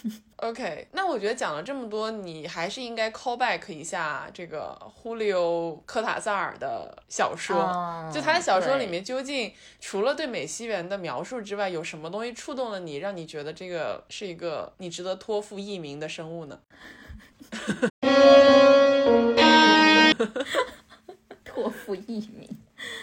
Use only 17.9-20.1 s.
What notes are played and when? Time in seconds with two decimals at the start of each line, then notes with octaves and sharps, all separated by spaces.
18.03 C4 C#4 C5
18.21 F5
18.29 D#5
18.39 C#5
18.47 C4 C5
19.06 A#3 A#4
19.37 A#3 D#4 A#4
19.66 G#3 G#4
19.96 A#3 A#4